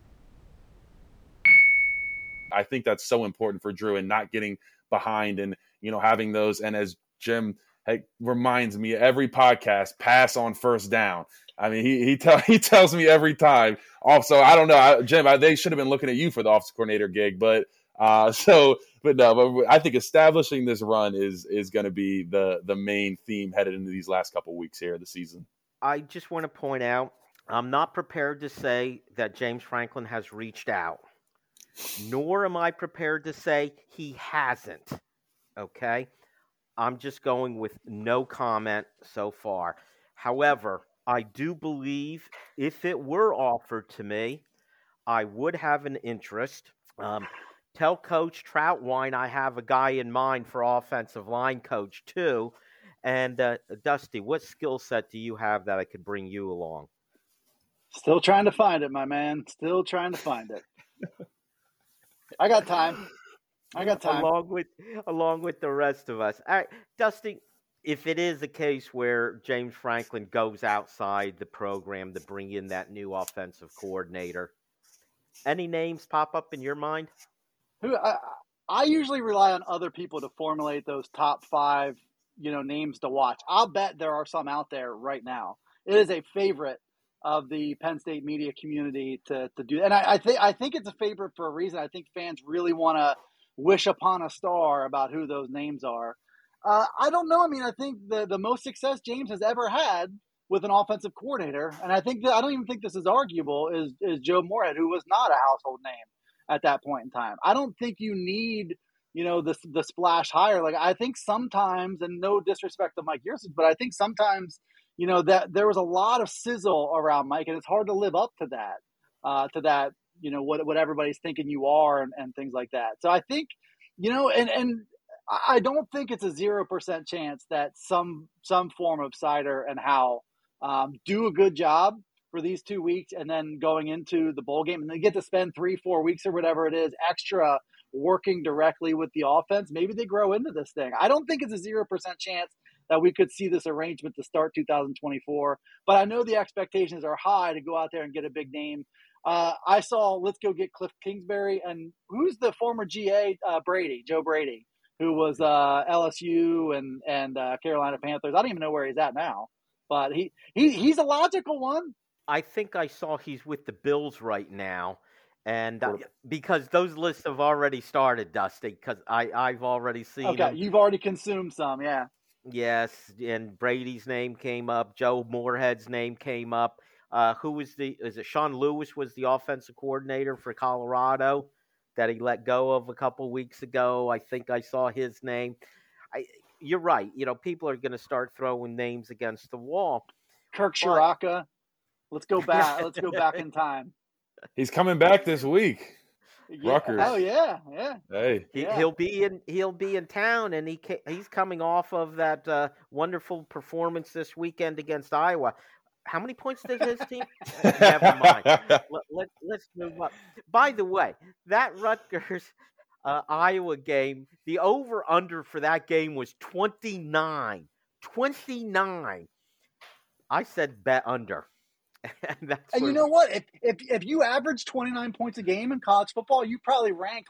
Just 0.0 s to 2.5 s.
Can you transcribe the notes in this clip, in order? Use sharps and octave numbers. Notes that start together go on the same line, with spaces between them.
C#7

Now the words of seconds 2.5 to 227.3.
I think that's so important for Drew and not getting behind and, you know, having those. And as Jim hey, reminds me every podcast, pass on first down. I mean, he he, tell, he tells me every time. Also, I don't know, I, Jim, I, they should have been looking at you for the office coordinator gig, but Uh, so, but no, but I think establishing this run is is going to be the the main theme headed into these last couple weeks here of the season. I just want to point out I'm not prepared to say that James Franklin has reached out, nor am I prepared to say he hasn't. Okay? I'm just going with no comment so far. However, I do believe if it were offered to me, I would have an interest. Um, tell Coach Trautwein I have a guy in mind for offensive line coach too. And uh, Dusty, what skill set do you have that I could bring you along? Still trying to find it, my man. Still trying to find it. I got time. I got time. Along with along with the rest of us. All right, Dusty, if it is a case where James Franklin goes outside the program to bring in that new offensive coordinator, any names pop up in your mind? Who I, I usually rely on other people to formulate those top five, you know, names to watch. I'll bet there are some out there right now. It is a favorite of the Penn State media community to, to do. And I, I think I think it's a favorite for a reason. I think fans really want to wish upon a star about who those names are. Uh, I don't know. I mean, I think the the most success James has ever had with an offensive coordinator, and I think that I don't even think this is arguable, is is Joe Moorhead, who was not a household name at that point in time. I don't think you need you know the the splash hire. Like I think sometimes, and no disrespect to Mike Yurcich, but I think sometimes you know that there was a lot of sizzle around Mike, and it's hard to live up to that, uh, to that you know what what everybody's thinking you are and, and things like that. So I think you know, and and I don't think it's a zero percent chance that some some form of Seider and Howle um, do a good job for these two weeks, and then going into the bowl game, and they get to spend three, four weeks or whatever it is extra working directly with the offense. Maybe they grow into this thing. I don't think it's a zero percent chance that we could see this arrangement to start 2024, but I know the expectations are high to go out there and get a big name. Uh, I saw let's go get Cliff Kingsbury and who's the former GA uh, Brady, Joe Brady who was uh, LSU and and uh, Carolina Panthers. I don't even know where he's at now, but he, he he's a logical one. I think I saw he's with the Bills right now, and uh, because those lists have already started, Dusty. Because I I've already seen. Okay, them. you've already consumed some, yeah. Yes, and Brady's name came up. Joe Moorhead's name came up. Uh, who was the? Is it Sean Lewis was the offensive coordinator for Colorado? that he let go of a couple weeks ago. I think I saw his name. I, you're right. You know, people are going to start throwing names against the wall. Kirk Ciarrocca. Let's go back. let's go back in time. He's coming back this week. Yeah. Rutgers. Oh yeah, yeah. Hey, he, yeah. will be in. He'll be in town, and he he's coming off of that uh, wonderful performance this weekend against Iowa how many points did his team? Never mind. Let, let, us move up. By the way, that Rutgers uh, Iowa game, the over under for that game was 29. 29. I said bet under. and, and you know what? If, if if you average 29 points a game in college football, you probably rank